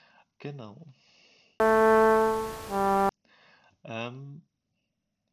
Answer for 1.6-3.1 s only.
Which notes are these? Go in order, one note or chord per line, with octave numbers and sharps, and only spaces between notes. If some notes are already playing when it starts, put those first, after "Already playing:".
Already playing: A3
G3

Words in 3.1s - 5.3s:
Ähm,